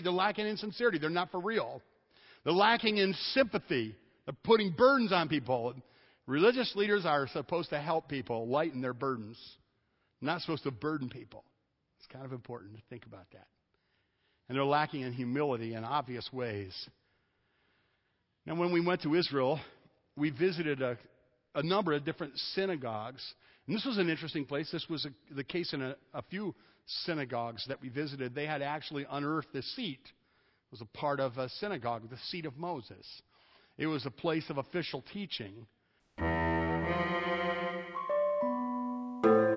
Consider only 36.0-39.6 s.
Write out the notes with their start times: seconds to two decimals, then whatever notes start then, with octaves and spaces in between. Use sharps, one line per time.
36.19 E2
36.86 F3 F#3
37.95 C6 C#6
38.10 D5 C#6
38.41 B3 B5
39.23 A2 C5 F#5 A6